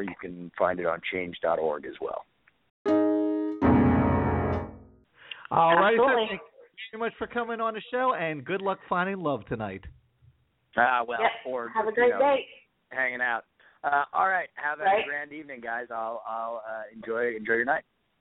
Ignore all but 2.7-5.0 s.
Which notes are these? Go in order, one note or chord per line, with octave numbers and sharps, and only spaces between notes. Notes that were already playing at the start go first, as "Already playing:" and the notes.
D#4 G#4
F1 B1 E2 G#2 C#3